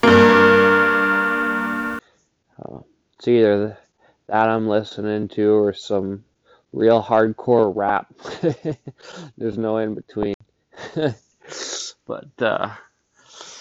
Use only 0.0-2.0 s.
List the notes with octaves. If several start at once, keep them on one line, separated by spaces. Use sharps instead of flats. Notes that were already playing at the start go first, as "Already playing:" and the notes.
G2 A#3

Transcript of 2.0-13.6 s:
Uh, it's either that I'm listening to or some real hardcore rap. There's no in between. but uh,